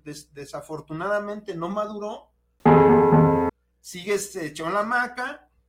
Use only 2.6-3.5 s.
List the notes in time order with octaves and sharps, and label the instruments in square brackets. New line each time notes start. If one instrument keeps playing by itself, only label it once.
[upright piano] F2 G#4
F2
F2